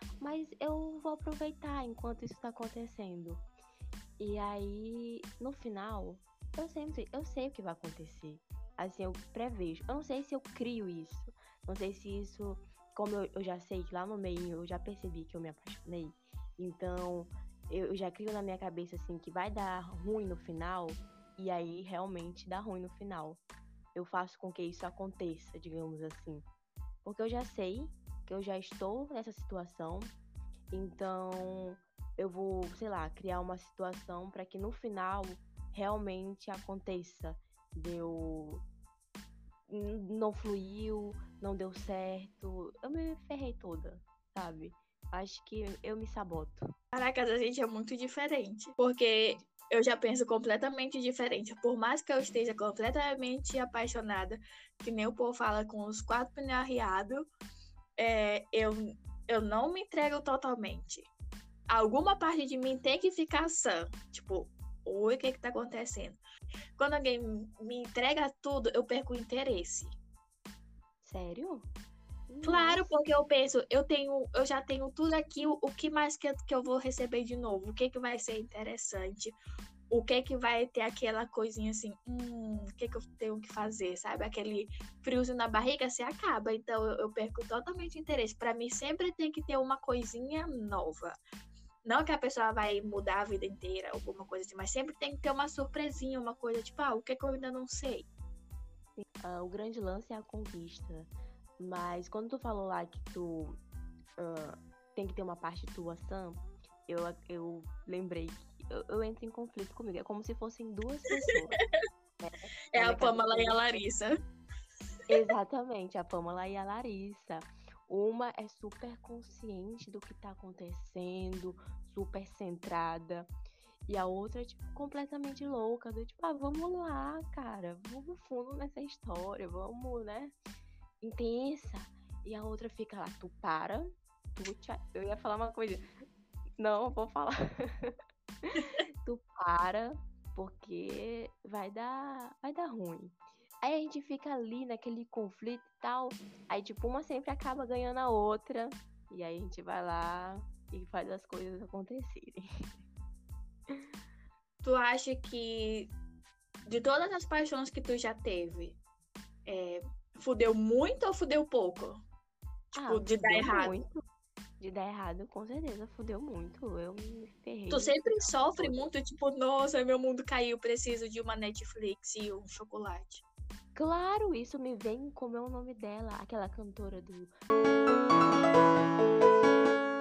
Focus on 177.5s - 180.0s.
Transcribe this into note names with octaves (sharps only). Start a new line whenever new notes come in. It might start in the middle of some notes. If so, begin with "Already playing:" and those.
Already playing: A3 C#4 C#6
C#4
B3 E6
E3 C#6
E6
C#4 C#6
E5
E3 B4
E3
A3
A3 B4
C#4
C#4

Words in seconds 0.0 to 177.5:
mas eu vou aproveitar enquanto isso tá acontecendo. E aí, no final, eu sempre, eu sei o que vai acontecer. Assim, eu prevejo. Eu não sei se eu crio isso. Não sei se isso como eu, eu já sei que lá no meio eu já percebi que eu me apaixonei, então eu, eu já crio na minha cabeça assim que vai dar ruim no final, e aí realmente dá ruim no final. Eu faço com que isso aconteça, digamos assim. Porque eu já sei que eu já estou nessa situação, então eu vou, sei lá, criar uma situação para que no final realmente aconteça. Deu. Não fluiu, não deu certo. Eu me ferrei toda, sabe? Acho que eu me saboto. Caraca, a gente é muito diferente. Porque eu já penso completamente diferente. Por mais que eu esteja completamente apaixonada, que nem o povo fala com os quatro pneus arriados, é, eu, eu não me entrego totalmente. Alguma parte de mim tem que ficar sã. Tipo, oi, o que que tá acontecendo? Quando alguém me entrega tudo, eu perco o interesse. Sério? Claro, porque eu penso, eu tenho, eu já tenho tudo aqui, o, o que mais que, que eu vou receber de novo? O que que vai ser interessante? O que que vai ter aquela coisinha assim, hum, o que que eu tenho que fazer, sabe? Aquele friozinho na barriga se acaba, então eu, eu perco totalmente interesse. Para mim sempre tem que ter uma coisinha nova. Não que a pessoa vai mudar a vida inteira, alguma coisa assim, mas sempre tem que ter uma surpresinha, uma coisa tipo, ah, o que, que eu ainda não sei. Uh, o grande lance é a conquista. Mas quando tu falou lá que tu uh, tem que ter uma parte tua, Sam, eu, eu lembrei que eu, eu, entro em conflito comigo. É como se fossem duas pessoas. né? É a Pamela e a Larissa. Exatamente, a Pamela e a Larissa. Uma é super consciente do que tá acontecendo, super centrada. E a outra é, tipo, completamente louca, do tipo, ah, vamos lá, cara, vamos fundo nessa história, vamos, né? Intensa. E a outra fica lá, tu para, tu te... Eu ia falar uma coisa. Não, vou falar. tu para, porque vai dar, vai dar ruim. Aí a gente fica ali naquele conflito e tal. Aí, tipo, uma sempre acaba ganhando a outra. E aí a gente vai lá e faz as coisas acontecerem. Tu acha que de todas as paixões que tu já teve, é, fudeu muito ou fudeu pouco? Tipo, ah, de dar errado. Muito. De dar errado, com certeza, fudeu muito. Eu me ferrei. Tu sempre sofre muito, tipo, nossa, meu mundo caiu, preciso de uma Netflix e um chocolate. Claro, isso me vem como é o nome dela, aquela cantora do